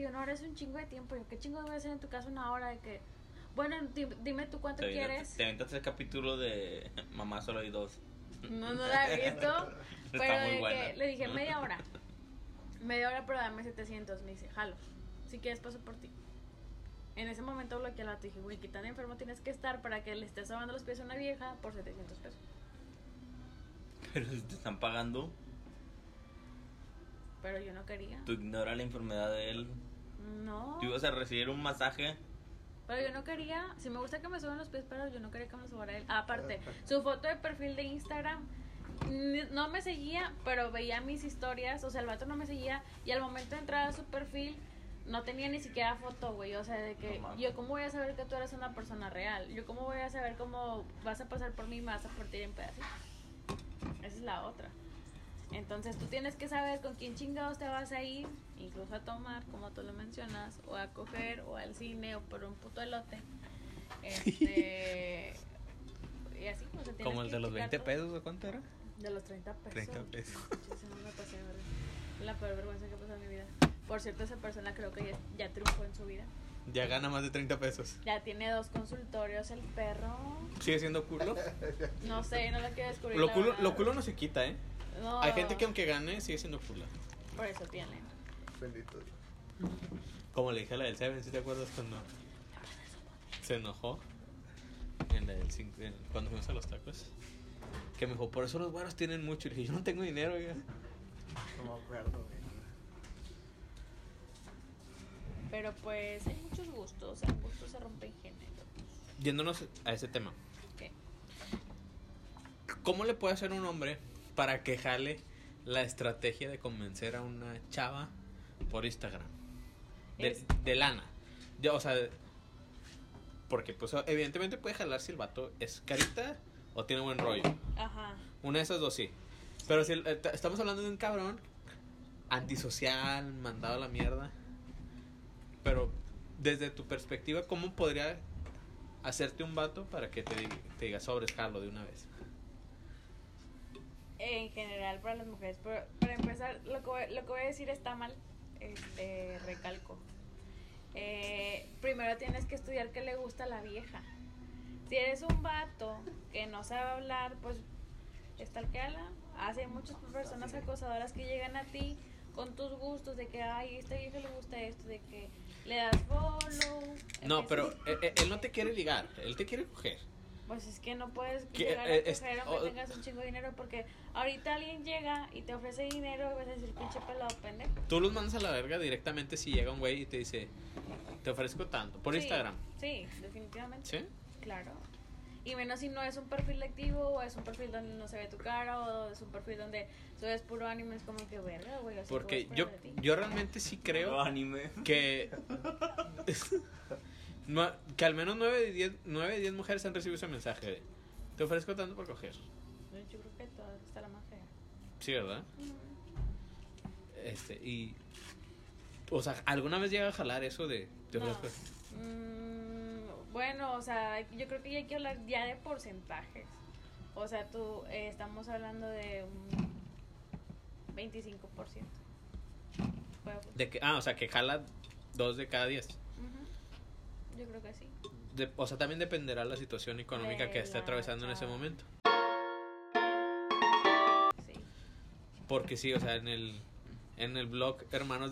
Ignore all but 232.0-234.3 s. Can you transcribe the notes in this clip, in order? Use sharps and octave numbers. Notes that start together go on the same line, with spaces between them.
F4 A#4 C#5 C#6
F4 A#4 C#5
C#6
A#5
C#6
E4 G4 D5 C#6
D6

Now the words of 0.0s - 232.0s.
yo, no, ahora es un chingo de tiempo. Yo, ¿qué chingo voy a hacer en tu casa una hora de que... Bueno, di- dime tú cuánto Te quieres. Te aventas el capítulo de Mamá solo hay dos. No, no la he visto. Pero de que le dije media hora. Media hora, pero dame 700. Me dice, jalo. Si quieres, paso por ti. En ese momento bloqueé y dije, güey, qué tan enfermo tienes que estar para que le estés sobando los pies a una vieja por 700 pesos. Pero si te están pagando, Pero yo no quería. tú ignora la enfermedad de él. No. Tú ibas a recibir un masaje. Pero yo no quería. Si me gusta que me suban los pies, pero yo no quería que me los sobara él. Aparte, su foto de perfil de Instagram no me seguía, pero veía mis historias, o sea, el vato no me seguía y al momento de entrar a su perfil no tenía ni siquiera foto, güey, o sea, de que No yo cómo voy a saber que tú eres una persona real, yo cómo voy a saber cómo vas a pasar por mí y me vas a partir en pedacitos. Esa es la otra. Entonces tú tienes que saber con quién chingados te vas a ir, incluso a tomar, como tú lo mencionas, o a coger, o al cine, o por un puto elote. Este. y así, o sea, tienes Como el que de los checar 20 todo. pesos, ¿o cuánto era? De los 30 pesos. 30 pesos. Me pasé, de verdad. La peor vergüenza que he pasado en mi vida. Por cierto, esa persona creo que ya, ya triunfó en su vida. Ya gana más de 30 pesos. Ya tiene dos consultorios el perro. ¿Sigue siendo culo? No sé, no lo quiero descubrir. Lo culo, lo culo no se quita, ¿eh? No, Hay gente que aunque gane sigue siendo culo. Por eso tiene. Bendito. Como le dije a la del Seven, ¿sí te acuerdas cuando se enojó? En la del cinco- en- cuando fuimos a los tacos. Que me dijo, por eso los güeros tienen mucho. Y le dije, yo no tengo dinero, oiga. No me acuerdo, güey. Pero pues hay muchos gustos. El gusto se rompe en género. Yéndonos a ese tema. ¿Qué? ¿Cómo le puede hacer un hombre para que jale la estrategia de convencer a una chava por Instagram? De, Es- de lana. De- o sea, porque pues evidentemente puede jalar si el vato es carita o tiene buen rollo. Ajá. Una de esas dos sí. Pero si eh, estamos hablando de un cabrón antisocial, mandado a la mierda. Pero desde tu perspectiva, ¿cómo podría hacerte un vato para que te, diga- te diga sobres jalo de una vez? En general para las mujeres. Pero para empezar, lo que, voy, lo que voy a decir está mal. Este, recalco. Eh, primero tienes que estudiar qué le gusta a la vieja. Si eres un vato que no sabe hablar, pues estalqueala. Hace muchas personas acosadoras que llegan a ti con tus gustos de que, ay, a esta vieja le gusta esto, de que le das follow. No, pero eh, eh, él no te quiere ligar, él te quiere coger. Pues es que no puedes Que, llegar eh, a es- coger aunque o- tengas un chingo de dinero porque ahorita alguien llega y te ofrece dinero y vas a decir pinche pelado pendejo. Tú los mandas a la verga directamente si llega un güey y te dice, te ofrezco tanto, por Sí, Instagram. Sí, definitivamente. ¿Sí? Claro. Y menos si no es un perfil activo o es un perfil donde no se ve tu cara o es un perfil donde subes puro anime, es como que verga, güey. Porque ¿cómo yo, yo realmente sí creo anime. que no- que al menos 9 de 10 nueve de 10 mujeres han recibido ese mensaje de, te ofrezco tanto por coger. Yo creo que toda está la más fea. Sí, ¿verdad? Este, y o sea, ¿alguna vez llega a jalar eso de te No. ofrezco? Mm, bueno, o sea, yo creo que ya hay que hablar ya de porcentajes. O sea, tú, eh, estamos hablando de un 25%. Puede- De que, ah, o sea, que jala dos de cada 10. Yo creo que sí. De- o sea, también dependerá la situación económica De que esté atravesando en ese momento.